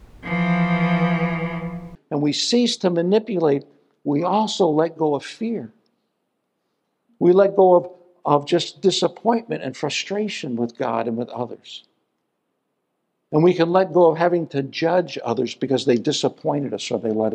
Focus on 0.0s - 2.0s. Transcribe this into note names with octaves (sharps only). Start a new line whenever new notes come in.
E3 F3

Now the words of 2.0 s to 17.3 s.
and we cease to manipulate, we also let go of fear. We let go of, of just disappointment and frustration with God and with others. And we can let go of having to judge others because they disappointed us or they let